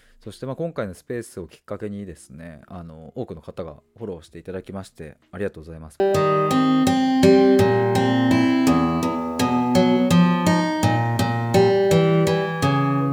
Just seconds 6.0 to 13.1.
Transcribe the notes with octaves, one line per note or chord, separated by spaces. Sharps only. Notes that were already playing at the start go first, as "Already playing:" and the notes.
Already playing: G3
D#3
C4
C4
G3
A#2
C4
E4
E2
E2
B2
F#3
F3
D#4
A#2
A#2
G3
E3
E3
C#3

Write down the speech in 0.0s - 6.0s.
そしてまあ今回のスペースをきっかけにですねあの多くの方がフォローしていただきましてありがとうございます。